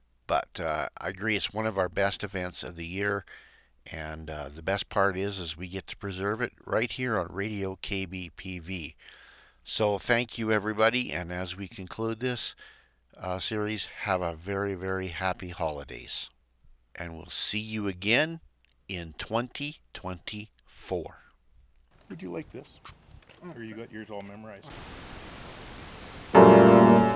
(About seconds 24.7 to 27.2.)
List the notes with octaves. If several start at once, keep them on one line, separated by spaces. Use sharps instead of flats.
F#2 A#2 G3 A3 A#3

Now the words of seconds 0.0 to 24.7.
But uh, I agree, it's one of our best events of the year, and uh, the best part is is we get to preserve it right here on Radio KBPV. So thank you, everybody, and as we conclude this uh, series, have a very, very happy holidays. And we'll see you again in 2024. Would you like this? Or you got yours all memorized?